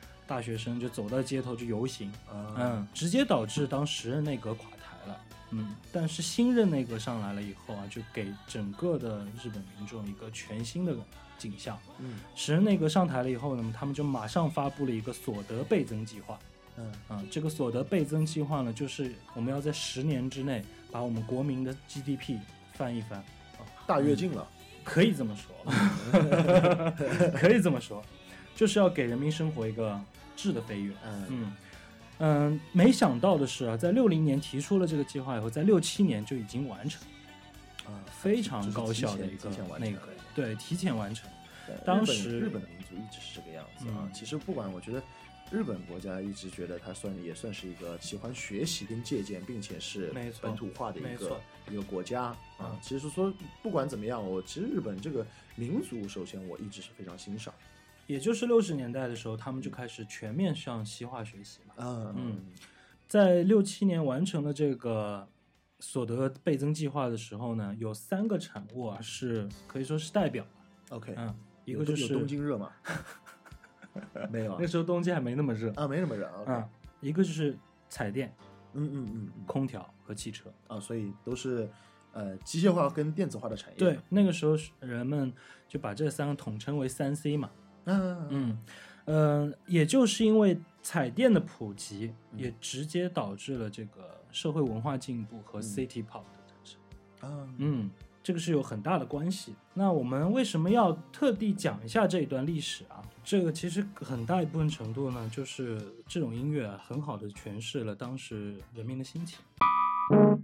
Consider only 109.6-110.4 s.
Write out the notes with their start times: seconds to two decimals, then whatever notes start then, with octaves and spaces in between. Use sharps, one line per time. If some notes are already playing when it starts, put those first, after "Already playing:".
109.61 B5 D6 D#6
110.10 D3 G3 G#3 A#3